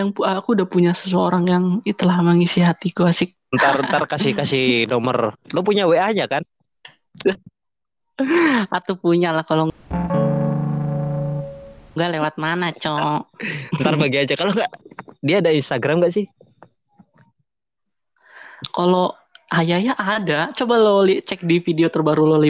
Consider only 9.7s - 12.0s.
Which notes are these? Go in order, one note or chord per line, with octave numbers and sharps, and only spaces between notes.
C2 F3
D3 F3 A3 C#5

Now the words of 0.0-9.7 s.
yang aku udah punya seseorang yang telah mengisi hatiku asik. ntar ntar kasih kasih nomor lo punya WA nya kan Atau punya lah kalau